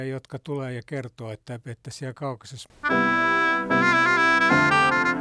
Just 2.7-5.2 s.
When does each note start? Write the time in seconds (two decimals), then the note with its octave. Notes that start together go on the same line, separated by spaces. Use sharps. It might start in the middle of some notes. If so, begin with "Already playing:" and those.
2.84 D4
2.89 C3 G3 B3 E4
3.70 C3 G3 B3 E4
3.82 F4
3.93 E4
4.06 F4
4.17 E4
4.40 E4
4.50 F2 D3 A3 C4 F4
4.71 G4
4.91 F4
5.05 F4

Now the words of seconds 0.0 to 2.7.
jotka tulee ja kertoo, että, että siellä kaukaisessa